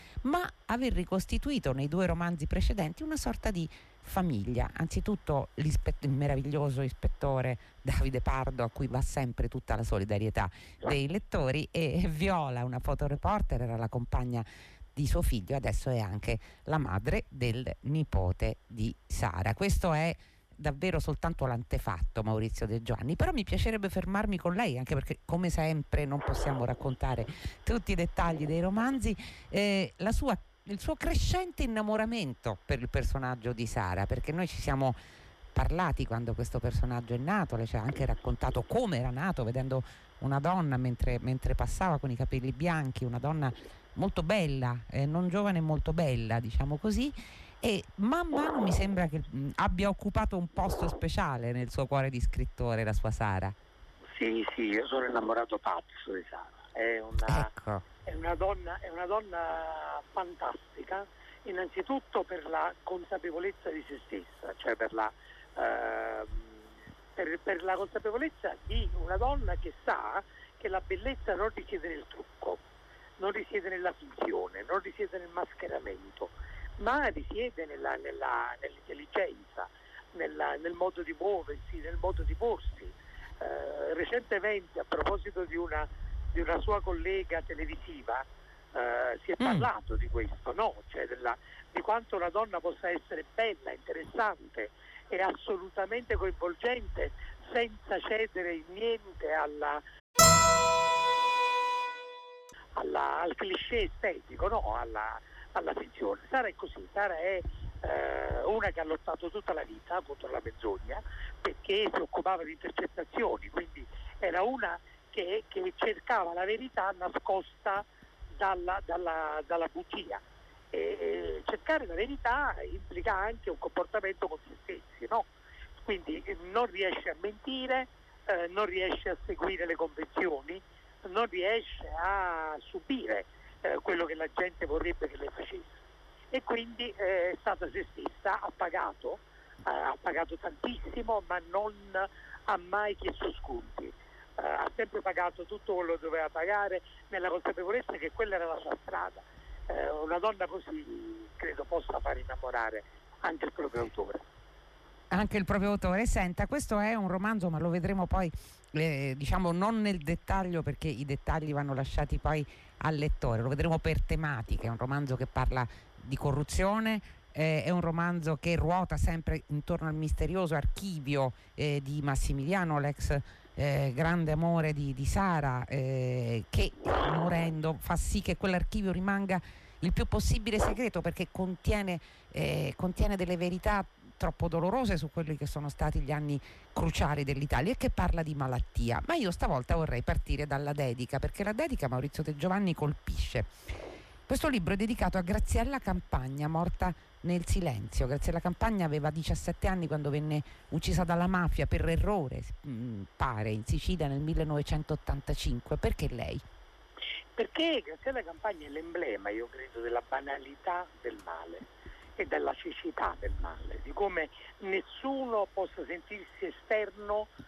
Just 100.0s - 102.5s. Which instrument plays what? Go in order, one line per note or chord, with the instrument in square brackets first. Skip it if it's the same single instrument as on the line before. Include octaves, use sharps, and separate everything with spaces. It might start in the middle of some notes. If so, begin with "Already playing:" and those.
[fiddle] B4 [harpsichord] E5 C6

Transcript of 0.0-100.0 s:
ma aver ricostituito nei due romanzi precedenti una sorta di famiglia. Anzitutto il meraviglioso ispettore Davide Pardo a cui va sempre tutta la solidarietà dei lettori e Viola, una fotoreporter, era la compagna di suo figlio, adesso è anche la madre del nipote di Sara. Questo è davvero soltanto l'antefatto Maurizio De Giovanni, però mi piacerebbe fermarmi con lei, anche perché come sempre non possiamo raccontare tutti i dettagli dei romanzi, eh, sua il suo crescente innamoramento per il personaggio di Sara, perché noi ci siamo parlati quando questo personaggio è nato, lei ci ha anche raccontato come era nato, vedendo una donna mentre, mentre passava con i capelli bianchi, una donna molto bella, eh, non giovane molto bella, diciamo così, e man mano mi sembra che mh, abbia occupato un posto speciale nel suo cuore di scrittore, la sua Sara. Sì, sì, io sono innamorato pazzo di Sara, è una... Ecco è una donna, è una donna fantastica, innanzitutto per la consapevolezza di se stessa, cioè per la, eh, per, per la consapevolezza di una donna che sa che la bellezza non risiede nel trucco, non risiede nella finzione, non risiede nel mascheramento, ma risiede nella, nella, nell'intelligenza, nella, nel modo di muoversi, nel modo di porsi. Eh, recentemente, a proposito di una di una sua collega televisiva eh, si è mm. parlato mm. di questo, no? cioè della, di quanto una donna possa essere bella, interessante e assolutamente coinvolgente senza cedere in niente alla,